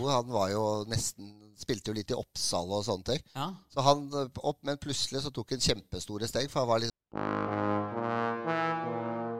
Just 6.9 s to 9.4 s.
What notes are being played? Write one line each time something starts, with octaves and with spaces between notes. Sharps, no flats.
G#1
G#2
A#2
E3
A#2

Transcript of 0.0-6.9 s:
god. Han var jo nesten Spilte jo litt i Oppsal og sånne ting. Ja. Så han eh, opp, Men plutselig så tok han kjempestore steg, for han var litt